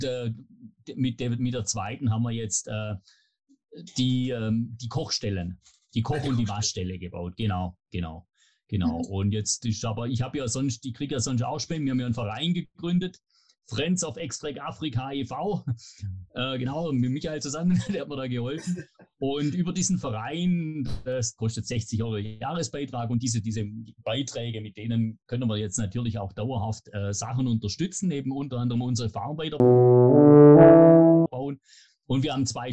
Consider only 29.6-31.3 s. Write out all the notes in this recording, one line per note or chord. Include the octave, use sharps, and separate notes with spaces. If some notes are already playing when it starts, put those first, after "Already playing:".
Already playing: B2
D3
E3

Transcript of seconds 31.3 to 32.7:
bauen. Und wir haben zwei